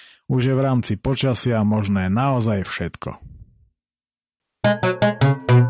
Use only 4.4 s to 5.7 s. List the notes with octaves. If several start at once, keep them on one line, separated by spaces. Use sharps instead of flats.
G#3
F#3
G#3
C#3
B2